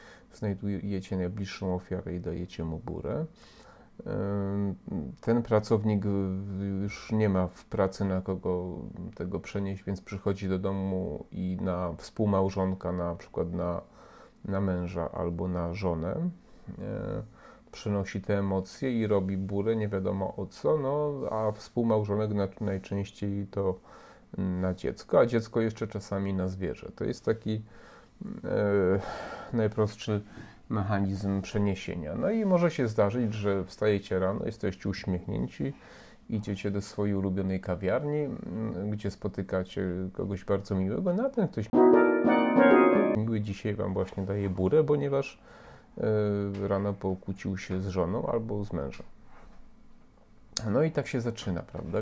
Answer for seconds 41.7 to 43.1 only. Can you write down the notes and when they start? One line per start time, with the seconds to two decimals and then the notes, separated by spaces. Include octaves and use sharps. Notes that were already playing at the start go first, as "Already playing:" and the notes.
41.73 B3 D#4 E4 F#4
41.93 A4 A#4 D5
42.24 A#3 C4 D#4 D5 F#5
42.56 B3 C#4 A#4 C5 C#5
42.71 D4 D#4 F4 F#4 G#4
42.93 G#3 D5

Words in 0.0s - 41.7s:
znajdujecie najbliższą ofiarę i dajecie mu burę. Ten pracownik już nie ma w pracy na kogo tego przenieść, więc przychodzi do domu i na współmałżonka, na przykład na, na męża albo na żonę, e, przenosi te emocje i robi burę, nie wiadomo o co, no a współmałżonek najczęściej to na dziecko, a dziecko jeszcze czasami na zwierzę. To jest taki e, najprostszy mechanizm przeniesienia. No i może się zdarzyć, że wstajecie rano, jesteście uśmiechnięci, idziecie do swojej ulubionej kawiarni, mm, gdzie spotykacie kogoś bardzo miłego, no a ten ktoś